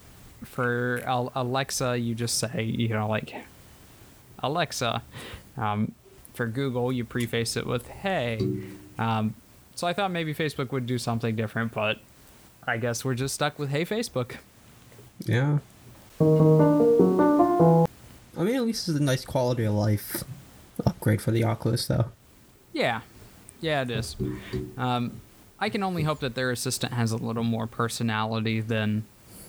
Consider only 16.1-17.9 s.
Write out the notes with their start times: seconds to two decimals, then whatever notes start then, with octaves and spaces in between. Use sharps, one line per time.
16.20 D#3
16.40 D#3
16.59 D4
16.80 A#3
16.99 F#3
17.19 D4
17.39 F4
17.60 E3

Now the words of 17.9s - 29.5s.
I mean, at least it's a nice quality of life upgrade for the Oculus, though. Yeah, yeah, it is. Um, I can only hope that their assistant has a little more personality than